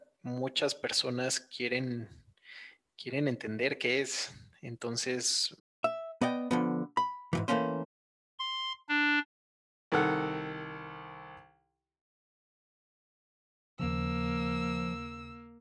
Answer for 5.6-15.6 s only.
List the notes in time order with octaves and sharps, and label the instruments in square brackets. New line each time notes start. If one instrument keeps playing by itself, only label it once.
[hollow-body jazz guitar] E5
B3 D5 D#5 G5
D3 F3 B3
B5
G#2 D#3 E3
E3 A3 A#3 C#4 C5
[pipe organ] C6
D4
[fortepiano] C2 D#3 A4 F#5
[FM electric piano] D#2 C#3 [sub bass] F3 [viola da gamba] A#3 [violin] E6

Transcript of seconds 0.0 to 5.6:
muchas personas quieren, quieren entender qué es. Entonces,